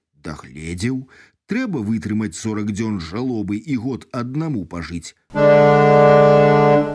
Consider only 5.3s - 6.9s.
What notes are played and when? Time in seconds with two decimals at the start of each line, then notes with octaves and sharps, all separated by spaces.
5.35 D3 G#3 D4